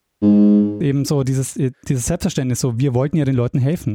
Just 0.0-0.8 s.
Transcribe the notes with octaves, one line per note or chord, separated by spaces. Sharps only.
G#2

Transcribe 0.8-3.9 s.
eben so dieses, dieses Selbstverständnis, so wir wollten ja den Leuten helfen